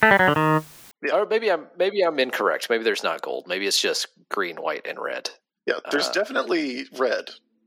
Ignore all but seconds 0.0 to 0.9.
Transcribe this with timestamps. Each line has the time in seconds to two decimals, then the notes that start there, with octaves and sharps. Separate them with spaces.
0.03 A3
0.11 G3
0.19 F#3
0.28 D3
0.36 D#3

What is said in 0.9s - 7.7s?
Or maybe I'm maybe I'm incorrect. Maybe there's not gold. Maybe it's just green, white, and red. Yeah, there's Uh, definitely red,